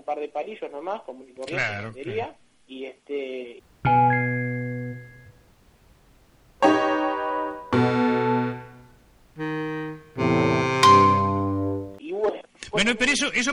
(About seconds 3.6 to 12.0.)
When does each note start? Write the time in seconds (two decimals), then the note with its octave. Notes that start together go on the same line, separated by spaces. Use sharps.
3.85 B2 G#5 F6
4.10 G#6 C7
6.62 D#4 G4 B4 C#5
7.73 B2 A4
9.39 D#3
10.18 E2 A2 C3
10.83 G2 C6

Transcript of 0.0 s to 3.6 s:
par de palillos nomás, como y corriente, Claro, sería, y este,